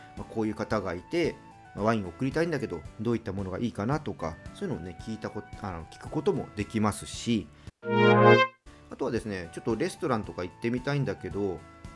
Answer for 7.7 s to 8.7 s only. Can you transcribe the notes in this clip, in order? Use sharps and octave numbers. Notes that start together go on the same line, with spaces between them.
A#2 G#3 A#4
C5